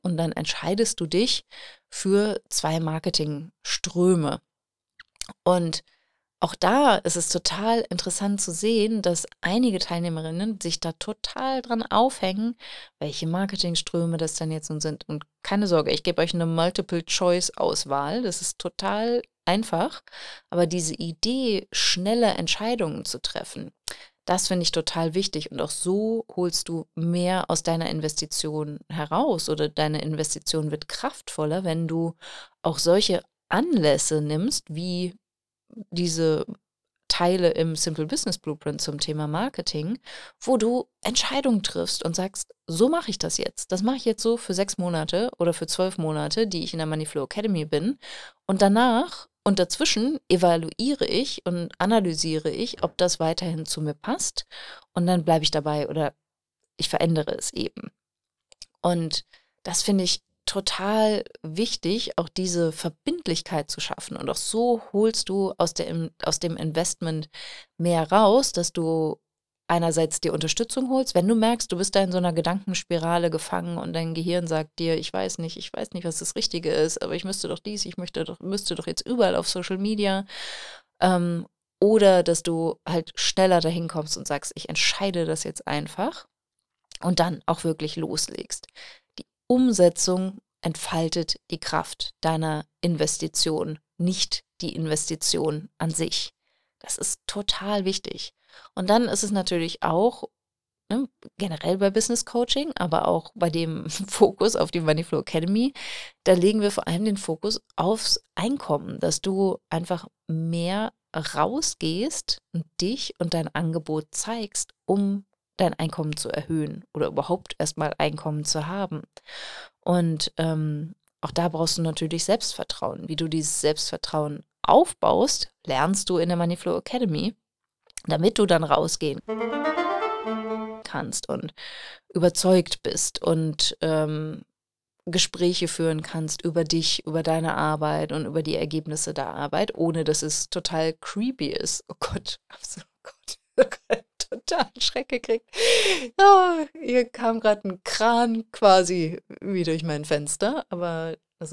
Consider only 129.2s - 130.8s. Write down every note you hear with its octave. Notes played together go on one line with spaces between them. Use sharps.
A3
A#3
D4
D#4
F4
G4
A4
A3
A3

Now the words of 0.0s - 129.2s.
und dann entscheidest du dich für zwei Marketingströme. Und auch da ist es total interessant zu sehen, dass einige Teilnehmerinnen sich da total dran aufhängen, welche Marketingströme das dann jetzt nun sind. Und keine Sorge, ich gebe euch eine Multiple-Choice-Auswahl. Das ist total einfach. Aber diese Idee, schnelle Entscheidungen zu treffen, das finde ich total wichtig. Und auch so holst du mehr aus deiner Investition heraus oder deine Investition wird kraftvoller, wenn du auch solche Anlässe nimmst, wie diese Teile im Simple Business Blueprint zum Thema Marketing, wo du Entscheidungen triffst und sagst, so mache ich das jetzt. Das mache ich jetzt so für sechs Monate oder für zwölf Monate, die ich in der Moneyflow Academy bin. Und danach und dazwischen evaluiere ich und analysiere ich, ob das weiterhin zu mir passt. Und dann bleibe ich dabei oder ich verändere es eben. Und das finde ich total wichtig, auch diese Verbindlichkeit zu schaffen. Und auch so holst du aus, der, aus dem Investment mehr raus, dass du einerseits die Unterstützung holst, wenn du merkst, du bist da in so einer Gedankenspirale gefangen und dein Gehirn sagt dir, ich weiß nicht, ich weiß nicht, was das Richtige ist, aber ich müsste doch dies, ich möchte doch, müsste doch jetzt überall auf Social Media. Ähm, oder dass du halt schneller dahin kommst und sagst, ich entscheide das jetzt einfach und dann auch wirklich loslegst. Umsetzung entfaltet die Kraft deiner Investition, nicht die Investition an sich. Das ist total wichtig. Und dann ist es natürlich auch ne, generell bei Business Coaching, aber auch bei dem Fokus auf die Moneyflow Academy, da legen wir vor allem den Fokus aufs Einkommen, dass du einfach mehr rausgehst und dich und dein Angebot zeigst, um dein Einkommen zu erhöhen oder überhaupt erstmal Einkommen zu haben. Und ähm, auch da brauchst du natürlich Selbstvertrauen. Wie du dieses Selbstvertrauen aufbaust, lernst du in der Moneyflow Academy damit du dann rausgehen